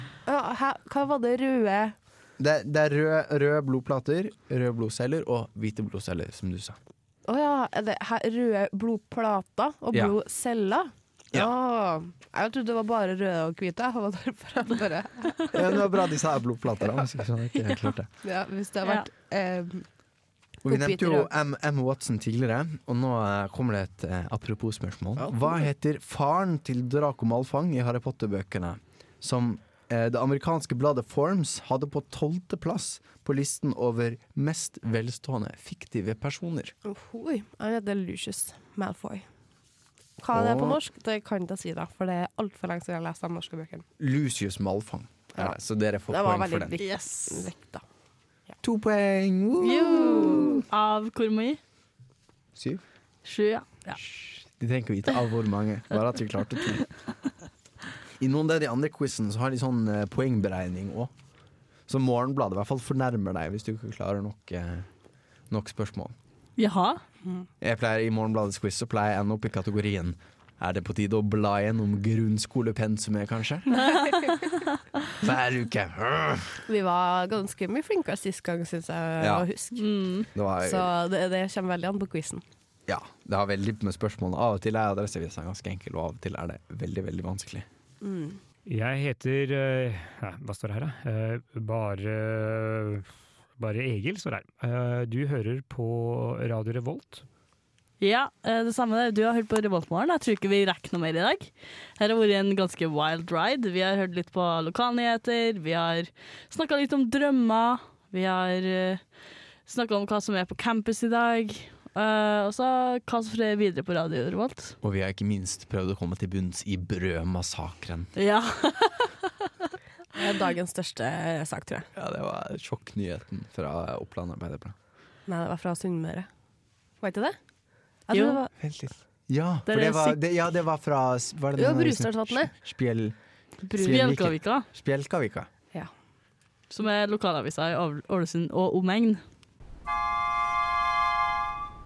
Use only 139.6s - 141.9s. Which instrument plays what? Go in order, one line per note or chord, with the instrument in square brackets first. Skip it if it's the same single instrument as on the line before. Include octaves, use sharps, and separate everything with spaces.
[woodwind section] F5 G#5 C6 D6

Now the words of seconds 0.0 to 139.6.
ja, hva var det røde Det, det er røde, røde blodplater, røde blodceller og hvite blodceller, som du sa. Å ja, er det her røde blodplater og blodceller? Ja. Jeg trodde det var bare røde og hvite. Jeg var derfor bare Ja, det var bra de sa blodplater, da. Jeg ikke helt klart ja, Hvis det har vært eh, Og vi nevnte jo M. M. Watson tidligere, og nå eh, kommer det et eh, apropos-spørsmål. Hva heter faren til Draco Malfang i Harry Potter-bøkene, som eh, det amerikanske bladet Forms hadde på tolvteplass på listen over mest velstående fiktive personer? Oi, jeg heter Lucius Malfoy. Hva er det på norsk? Det kan jeg ikke si, da, for det er altfor lenge siden jeg har lest de norske bøkene. Lucius Malfang. er Ja. Så dere får Det var poeng for veldig den. viktig. Yes. Vekta. To poeng! Woo! Av hvor mye? Syv. Sju, ja. ja. De trenger ikke vite av hvor mange, bare at vi klarte to. I noen av de andre quizene så har de sånn eh, poengberegning òg. Så Morgenbladet i hvert fall fornærmer deg hvis du ikke klarer nok, eh, nok spørsmål. Jaha. Jeg pleier I Morgenbladets quiz så pleier jeg å ende opp i kategorien Er det på tide å bla gjennom grunnskolepensumet, kanskje? Hver uke. Vi var ganske mye flinkere sist gang, syns jeg Ja. å huske. Mm. Det, var, Så det, det kommer veldig an på quizen. ja, det har veldig med spørsmålene. Av og til er Adresseavisa ganske enkel, og av og til er det veldig, veldig vanskelig. Jeg heter uh, Hva står det her, da? Uh, bare Bare Egil står det her. Eh, du hører på Radio Revolt. Ja, eh, det samme. Du har hørt på Revoltmorgen. Jeg tror ikke vi rekker noe mer i dag. Her har vært en ganske wild ride. Vi har hørt litt på lokalnyheter. Vi har snakka litt om drømmer. Vi har uh, snakka om hva som er på campus i dag. Eh, og så hva som skjer videre på Radio Revolt. Og vi har ikke minst prøvd å komme til bunns i brødmassakren. Ja. Det er dagens største sak, tror jeg. Ja, det var sjokknyheten fra Oppland Arbeiderblad. Nei, det var fra Sunnmøre. Var ikke det? Jo. var Vent litt. Ja, Det for det det var, det, ja, det var fra var det Jo, den der Brustadvatnet. Spjell, Spjelkavika, Spjelkavika. som er lokalavisa i Ål- Ålesund og omegn.